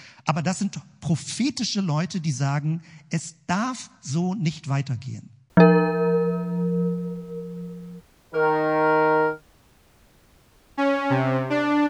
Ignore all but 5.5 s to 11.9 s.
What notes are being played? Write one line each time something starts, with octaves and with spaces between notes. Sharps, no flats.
F3 A#4
D#3 A#4
C#4
C3
D4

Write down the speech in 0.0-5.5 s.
Aber das sind prophetische Leute, die sagen, es darf so nicht weitergehen.